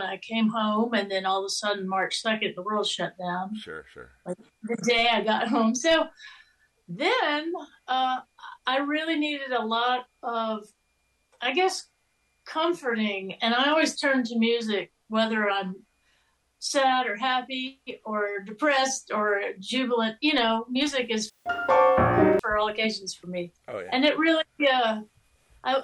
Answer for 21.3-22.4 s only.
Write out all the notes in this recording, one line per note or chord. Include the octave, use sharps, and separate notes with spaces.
F5 F6
C5 F#5 A5 C#6 D6
A#1
F#3 G3 D#4